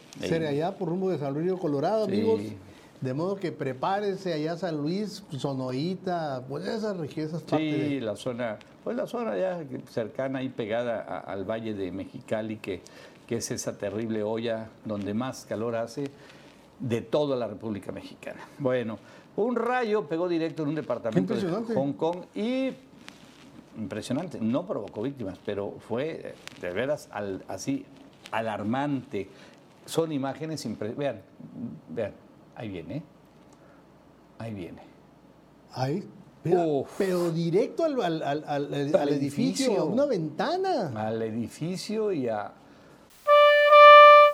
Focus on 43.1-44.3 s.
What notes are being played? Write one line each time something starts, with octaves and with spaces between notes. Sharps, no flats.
D5
D5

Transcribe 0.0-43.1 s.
Sí. allá por rumbo de San Luis Río Colorado, Sí. amigos. De modo que prepárense allá San Luis, Sonoita, pues esas partes Sí, de- la zona, pues la zona ya cercana y pegada a- al valle de Mexicali, que, que es esa terrible olla donde más calor hace de toda la República Mexicana. Bueno, un rayo pegó directo en un departamento de. Hong Kong y impresionante, no provocó víctimas, pero fue de veras al- así alarmante. Son imágenes impresionantes. Vean, vean, ahí viene, ahí viene. Ahí. mira, pero directo al, al- al- edificio, edificio. a una ventana. al edificio y a